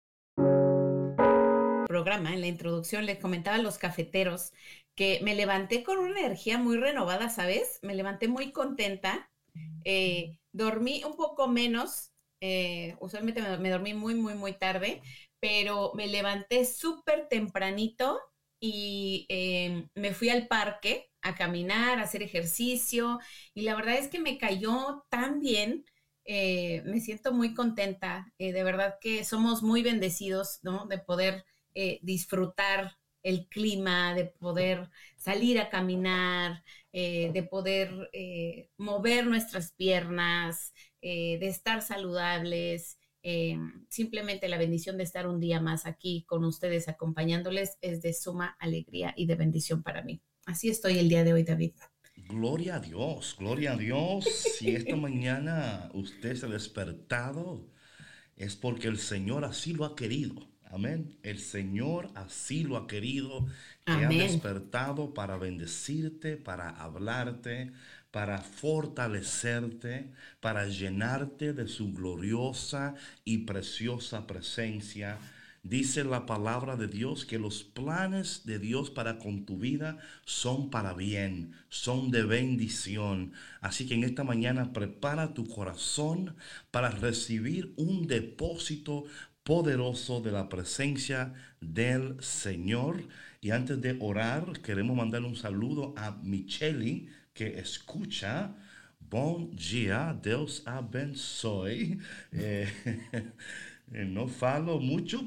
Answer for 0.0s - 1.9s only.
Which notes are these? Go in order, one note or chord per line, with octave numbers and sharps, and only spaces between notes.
C#3 F#3 C#4
A#3 C#4 G#4 B4